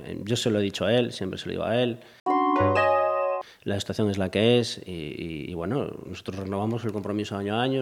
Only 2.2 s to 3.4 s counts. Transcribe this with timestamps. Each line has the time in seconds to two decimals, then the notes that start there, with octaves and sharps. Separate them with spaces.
2.26 C#4 D4 F#4 B5 C6
2.56 G2 B4 C#5 A#5
2.75 D#5 G#5 D#6 E7